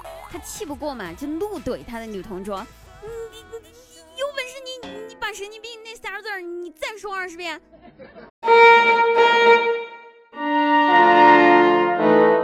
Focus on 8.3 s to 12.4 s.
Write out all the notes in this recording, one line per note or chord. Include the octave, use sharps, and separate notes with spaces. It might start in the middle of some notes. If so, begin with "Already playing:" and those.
A#4
A#4
D4 A#5
D2 F3 F4
E3 A3 D#4 B4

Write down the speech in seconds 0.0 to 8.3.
他气不过嘛，就怒怼他的女同桌，你你你有本事你你把神经病那仨字儿你再说二十遍，